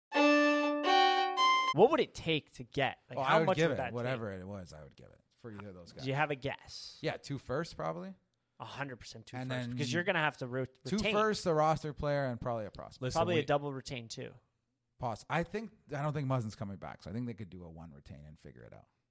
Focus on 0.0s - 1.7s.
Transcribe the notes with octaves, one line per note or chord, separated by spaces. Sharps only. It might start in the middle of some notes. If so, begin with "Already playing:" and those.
D4 A5
F#4 G5
C6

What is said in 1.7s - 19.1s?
what would it take to get? Like, Well, how I would much give would it that whatever it was. I would give it for either of those guys. Do you have a guess? Yeah, two first probably. A hundred percent two And first because you're gonna have to ro- Two retain. first, a roster player, and probably a prospect. Listen, Probably we- a double retain too. Poss- I think I don't think Muzzin's coming back, so I think they could do a one retain and figure it out.